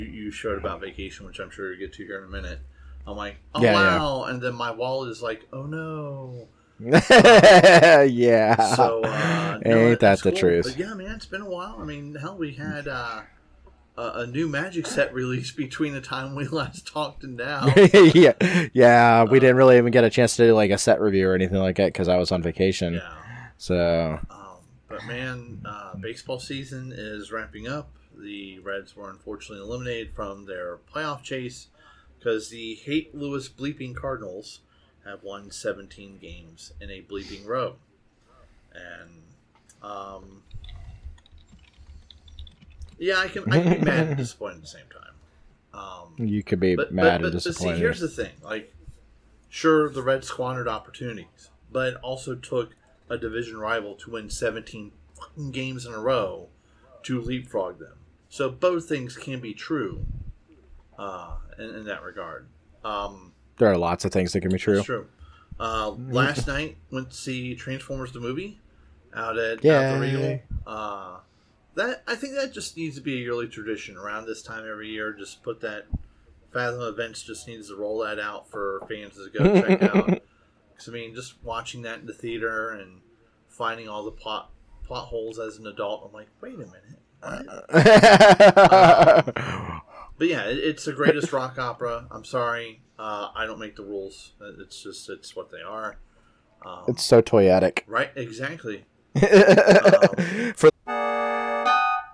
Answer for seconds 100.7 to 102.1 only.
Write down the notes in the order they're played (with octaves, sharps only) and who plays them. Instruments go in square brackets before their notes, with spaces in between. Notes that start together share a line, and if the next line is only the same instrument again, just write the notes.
[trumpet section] A#3 D5 [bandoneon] G#4 F#5 A5
[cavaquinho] F#5 G5 A5 [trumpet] D#6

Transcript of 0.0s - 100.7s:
you showed about vacation, which I'm sure you'll get to here in a minute. I'm like, oh Yeah, yeah. wow, and then my wallet is like, oh no. yeah. So uh, no, Ain't that the cool. truth? But yeah, man, it's been a while. I mean, hell, we had uh, a, a new Magic set released between the time we last talked and now. yeah, yeah. We didn't really even get a chance to do like a set review or anything like that because I was on vacation. yeah. So Um, but man, uh, baseball season is wrapping up. The Reds were unfortunately eliminated from their playoff chase because the hate Lewis bleeping Cardinals have won 17 games in a bleeping row, and um, yeah, I can I can be mad and disappointed at the same time. Um, you could be but, mad but, and but, but see, disappointed. here's the thing: like, sure, the Reds squandered opportunities, but it also took a division rival to win 17 fucking games in a row to leapfrog them. So both things can be true uh, in, in that regard. Um, there are lots of things that can be true. True. Uh, last night went to see Transformers the movie out at, out the. Regal. Uh, that I think that just needs to be a yearly tradition around this time every year. Just put that Fathom Events just needs to roll that out for fans to go check out. Because I mean, just watching that in the theater and finding all the plot plot holes as an adult, I'm like, wait a minute. What? But yeah, it, it's the greatest rock opera. I'm sorry, uh, I don't make the rules. It's just it's what they are. Um, it's so toyetic. right, exactly. for